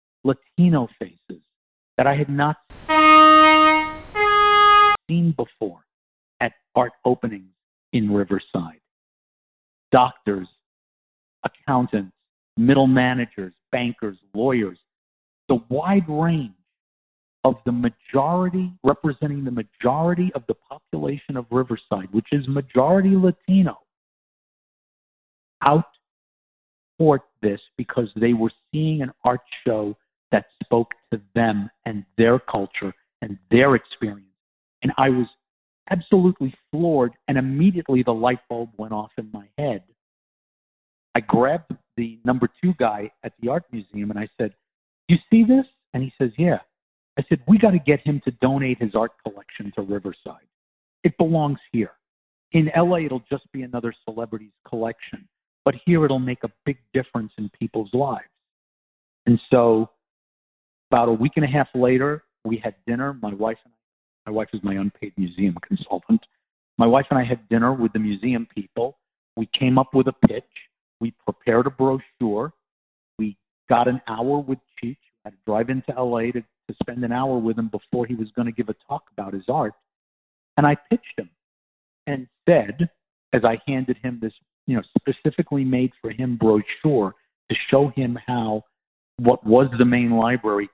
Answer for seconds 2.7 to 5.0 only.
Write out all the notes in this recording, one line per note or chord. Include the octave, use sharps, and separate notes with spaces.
D#4
G#4